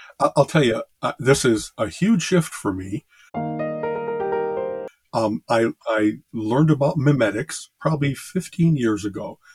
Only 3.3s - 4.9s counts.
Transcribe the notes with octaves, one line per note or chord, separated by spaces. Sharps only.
D#3 A#3 D#4 F5
D#5
A#4
A#4
A#4
G4
A#4
C5